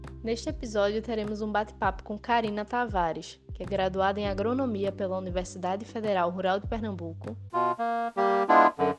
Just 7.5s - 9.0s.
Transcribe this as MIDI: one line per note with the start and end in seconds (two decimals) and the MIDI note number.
7.53 7.72 47
7.53 7.72 65
7.79 8.08 58
8.17 8.43 55
8.17 8.43 58
8.17 8.43 67
8.49 8.67 56
8.49 8.67 59
8.49 8.67 62
8.49 8.67 64
8.49 8.67 65
8.79 8.91 42
8.79 8.91 50